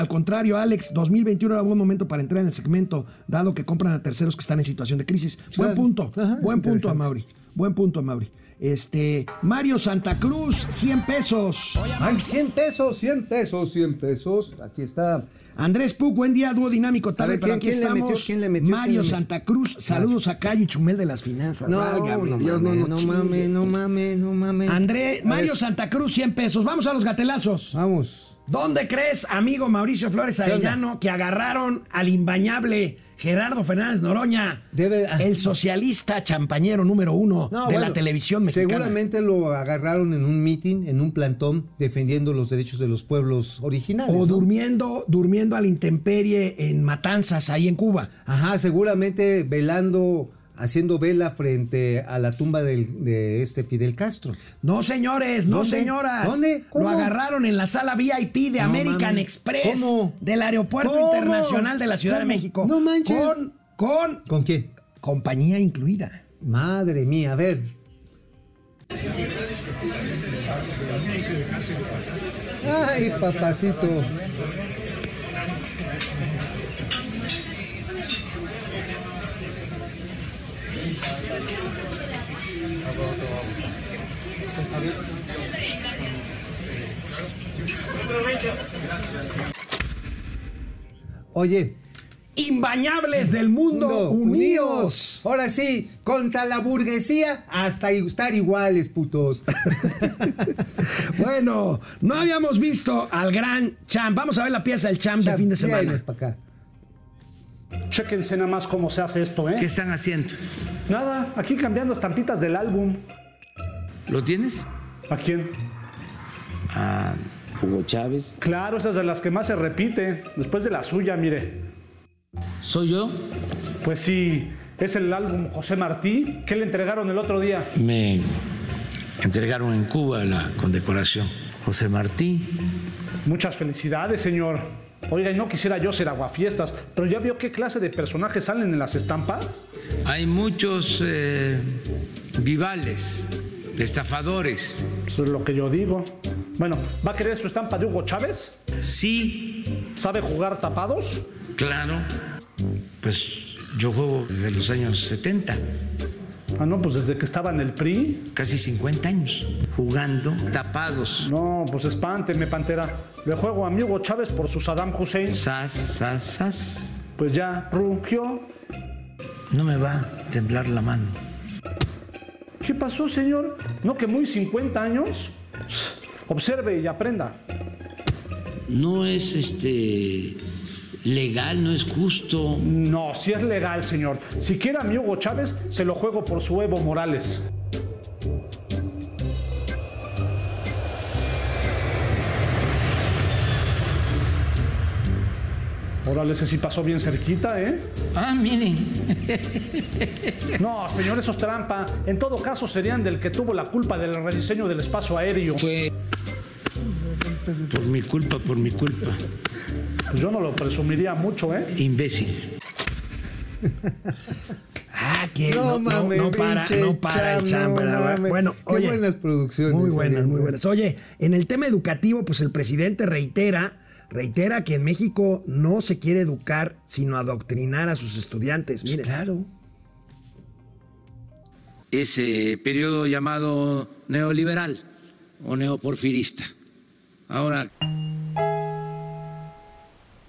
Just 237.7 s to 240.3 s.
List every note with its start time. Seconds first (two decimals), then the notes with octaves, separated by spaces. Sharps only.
237.81 D#3 F7
238.36 G#4 E5 G#5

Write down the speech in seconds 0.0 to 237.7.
al contrario, Alex, 2021 era buen momento para entrar en el segmento, dado que compran a terceros que están en situación de crisis. Buen punto, Ajá, buen punto a. Mauri. Buen punto a Mauri. Este, Mario Santa Cruz, 100 pesos. ¡Ay, 100 pesos, 100 pesos, 100 pesos! Aquí está. Andrés Puc, buen día, dúo dinámico tarde, ¿quién- aquí quién le metió? ¿Quién le metió? Mario. Santa Cruz, saludos a Cayo y Chumel de las finanzas. No, no, Dios, mames, no chingue. mames, no mames, no mames. André, A Mario Santa Cruz, 100 pesos. Vamos a los gatelazos. Vamos. ¿Dónde crees, amigo Mauricio Flores? Arellano, que agarraron al imbañable Gerardo Fernández Noroña, Debe- el socialista champañero número uno No, de bueno, la televisión mexicana? Seguramente lo agarraron en un meeting, en un plantón, defendiendo los derechos de los pueblos originales. O ¿no? durmiendo, durmiendo a la intemperie en Matanzas, ahí en Cuba. Ajá, seguramente velando, haciendo vela frente a la tumba del- de este Fidel Castro. No, señores, no, ¿Dónde? señoras. ¿Dónde? ¿Cómo? Lo agarraron en la sala VIP de No American. Express ¿Cómo? del Aeropuerto ¿Cómo? Internacional de la Ciudad de. México. No manches. Con, con ¿Con quién? compañía incluida. Madre mía, a ver. Ay, papacito. Oye, Imbañables del mundo, unidos. Ahora sí, contra la burguesía, hasta estar iguales, putos. Bueno, no habíamos visto al gran Champ. Vamos a ver la pieza del Champ de fin de semana. Acá. Chéquense nada más cómo se hace esto, ¿eh? ¿Qué están haciendo? Nada, aquí cambiando estampitas del álbum. ¿Lo tienes? ¿A quién? A Hugo Chávez. Claro, esas de las que más se repite, después de la suya, mire. ¿Soy yo? Pues sí, es el álbum José Martí que le entregaron el otro día. Me entregaron en Cuba la condecoración. José Martí. Muchas felicidades, señor. Oiga, y no quisiera yo ser aguafiestas, pero ya vio qué clase de personajes salen en las estampas. Hay muchos eh, vivales, estafadores. Eso es lo que yo digo. Bueno, ¿va a querer su estampa de Hugo Chávez? Sí, ¿Sabe jugar tapados? claro. Pues yo juego desde los años 70, Ah, no, pues desde que estaba en el PRI. casi 50 años, jugando tapados. No, pues espánteme, Pantera. Le juego a mi Hugo Chávez por su Saddam Hussein. Sas, sas, sas. Pues ya, rugió. No me va a temblar la mano. ¿Qué pasó, señor? ¿No que muy 50 años? Observe y aprenda. No es este legal, no es justo. No, si es legal, señor. Si quiere a mi Hugo Chávez, se lo juego por su Evo Morales. Órale, ese sí pasó bien cerquita, ¿eh? Ah, miren. No, señor, eso es trampa. En todo caso, serían del que tuvo la culpa del rediseño del espacio aéreo. Fue por mi culpa, por mi culpa. Pues yo no lo presumiría mucho, ¿eh? Imbécil. Ah, que No mames, no para, no para el Champ, no. Bueno, Qué oye, buenas producciones, Muy buenas, Ariel, muy buenas. Oye, en el tema educativo, pues el presidente reitera, reitera que en México no se quiere educar, sino adoctrinar a sus estudiantes. Mire, Claro. Ese periodo llamado neoliberal o neoporfirista. Ahora